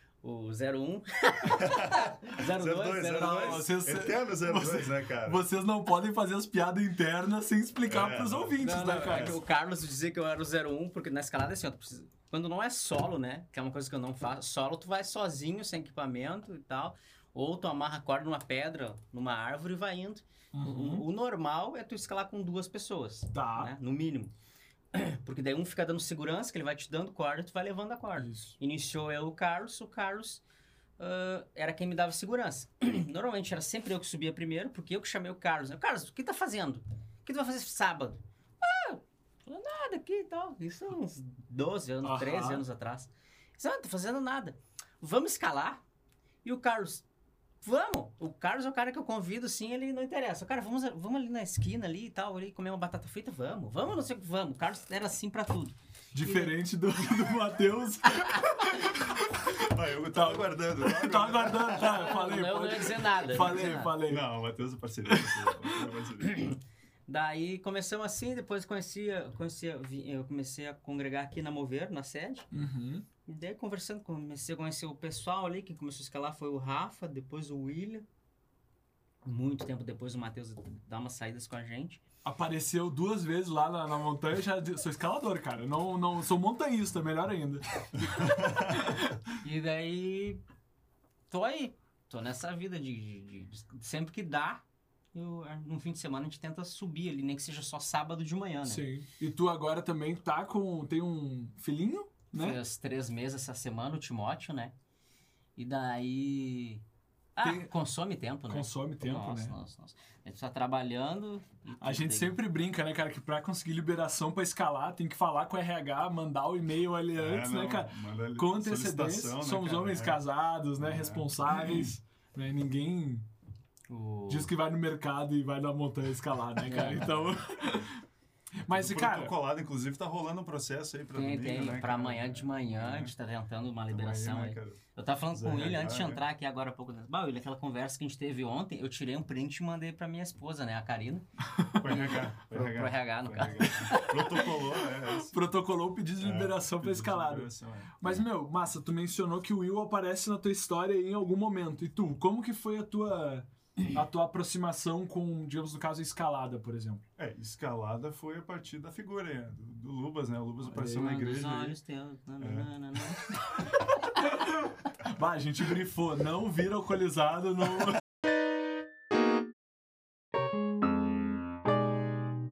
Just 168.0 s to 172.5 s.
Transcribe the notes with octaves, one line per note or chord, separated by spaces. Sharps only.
D#4 B4 D5 D#5 A6
A#3 B3 D#4 F#4 G#4
C3 G4 A#4 C#5
G#3
F2 E6
B2 G#3 D#4 G4 D5